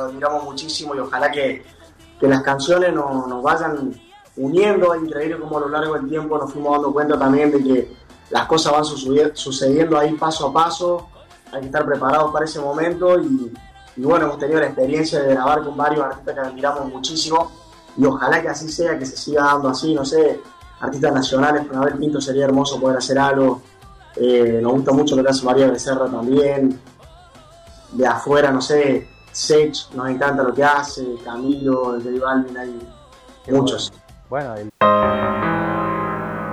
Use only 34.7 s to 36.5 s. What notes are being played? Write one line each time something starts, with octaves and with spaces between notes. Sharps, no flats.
G#2 C5 D#5
A1
A1
E3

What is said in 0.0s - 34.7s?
admiramos muchísimo y ojalá que, que las canciones nos, vayan uniendo. Es increíble como a lo largo del tiempo nos fuimos dando cuenta también de que las cosas van sucedi- sucediendo ahí paso a paso, hay que estar preparados para ese momento y, y bueno, hemos tenido la experiencia de grabar con varios artistas que admiramos muchísimo y ojalá que así sea, que se siga dando así, no sé, artistas nacionales, con Abel Pinto sería hermoso poder hacer algo, Eh, nos gusta mucho lo que hace María Becerra también, de afuera, no sé, Sech, nos encanta lo que hace, Camilo, el de Balvin, hay muchos. Bueno, el